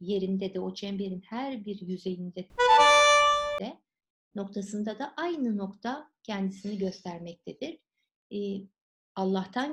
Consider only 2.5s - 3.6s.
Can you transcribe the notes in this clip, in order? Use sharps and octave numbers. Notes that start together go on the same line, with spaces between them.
B4
A5
D5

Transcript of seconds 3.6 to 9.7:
de noktasında da aynı nokta kendisini göstermektedir. Allah'tan